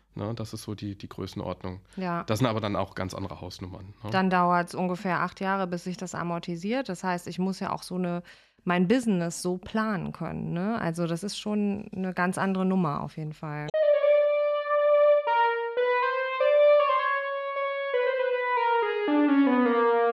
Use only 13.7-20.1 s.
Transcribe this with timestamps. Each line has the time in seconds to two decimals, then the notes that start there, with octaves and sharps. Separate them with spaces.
13.74 D#5
13.83 D5
13.94 C#5
14.03 D5
15.27 A#4
15.77 B4
16.02 C5
16.40 D5
16.80 C#5
16.89 C5
16.99 C#5
17.56 C#5
17.94 B4
18.07 C5
18.19 B4
18.33 B4
18.57 A#4
18.82 G#4
19.08 D4
19.28 C#4
19.47 B3
19.65 A#3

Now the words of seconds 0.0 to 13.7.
Ne? Das ist so die, die Größenordnung. Ja. Das sind aber dann auch ganz andere Hausnummern. Ne? Dann dauert es ungefähr acht Jahre, bis sich das amortisiert. Das heißt, ich muss ja auch so eine mein Business so planen können. Ne? Also das ist schon eine ganz andere Nummer auf jeden Fall.